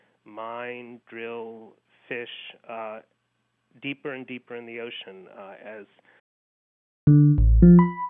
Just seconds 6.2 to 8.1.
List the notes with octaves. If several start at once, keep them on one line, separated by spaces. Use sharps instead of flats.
D3
A1
F3
B5